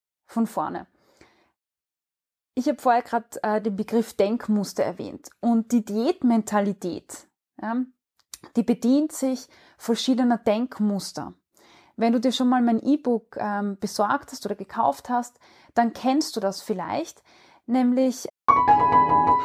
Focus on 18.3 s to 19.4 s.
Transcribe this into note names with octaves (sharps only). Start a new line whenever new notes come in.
C#6
B5
G#5
B5
B5
B5
B5